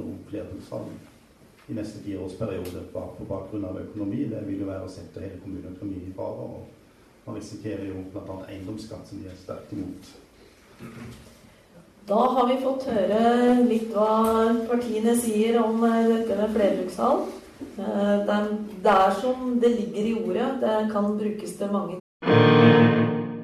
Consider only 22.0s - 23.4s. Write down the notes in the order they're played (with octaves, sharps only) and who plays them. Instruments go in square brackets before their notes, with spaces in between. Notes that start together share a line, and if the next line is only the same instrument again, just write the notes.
[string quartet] A#2 D3 D#3 F3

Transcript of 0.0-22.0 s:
noen flerbrukshall i neste fireårsperiode på bakgrunn av økonomi, det vil jo være å sette hele kommuneøkonomien i fare. Og man risikerer jo bl.a. eiendomsskatt, som de er sterkt imot. Da har vi fått høre litt hva partiene sier om eh, dette med flerbrukshall. Eh, det er som det ligger i ordet. Det kan brukes til mange